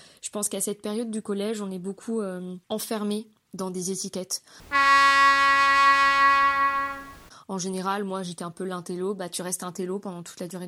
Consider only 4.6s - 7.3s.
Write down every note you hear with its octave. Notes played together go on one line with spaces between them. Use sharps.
C#4 C#6